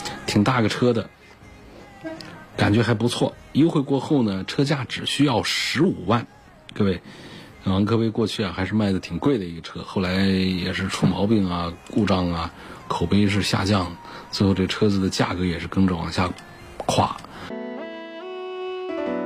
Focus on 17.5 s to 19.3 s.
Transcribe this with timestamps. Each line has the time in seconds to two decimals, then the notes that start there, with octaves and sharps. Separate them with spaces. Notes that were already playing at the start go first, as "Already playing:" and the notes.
Already playing: F#3 A3 B3
17.79 E4
18.21 F#4
18.89 E4
18.97 D4
19.06 F#3 B3